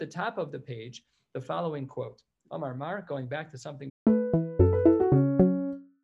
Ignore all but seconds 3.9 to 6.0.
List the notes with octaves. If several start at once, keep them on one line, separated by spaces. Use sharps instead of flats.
A3 B4
E3
F#2 A4
B4
E4 A4
F#4
C#3 C#4
F#3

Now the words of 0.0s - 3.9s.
the top of the page the following quote. Amar Mar, going back to something